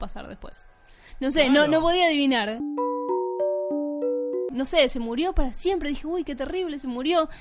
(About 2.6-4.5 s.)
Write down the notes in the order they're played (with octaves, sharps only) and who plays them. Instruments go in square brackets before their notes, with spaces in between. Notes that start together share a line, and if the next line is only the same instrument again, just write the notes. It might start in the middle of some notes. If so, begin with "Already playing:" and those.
Already playing: [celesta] D4
B4 B5
F#4 A#5
D5
D4
B4
F#4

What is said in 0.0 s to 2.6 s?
pasar después. No sé, no, no podía adivinar.